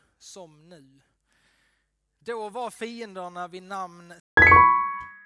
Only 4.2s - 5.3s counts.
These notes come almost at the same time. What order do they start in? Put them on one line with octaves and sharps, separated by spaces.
G#6 B6 C#7 C#6 B5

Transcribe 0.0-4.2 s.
som nu. Då var fienderna vid namn